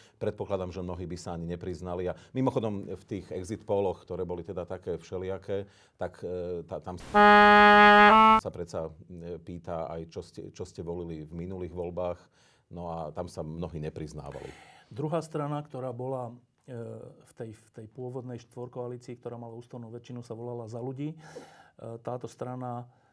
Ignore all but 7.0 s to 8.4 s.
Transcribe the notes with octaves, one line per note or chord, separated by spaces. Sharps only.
G#3
A3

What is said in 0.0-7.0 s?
Predpokladám, že mnohí by sa ani nepriznali. A mimochodom v tých exit poloch, ktoré boli teda také všelijaké, tak e, tá, tam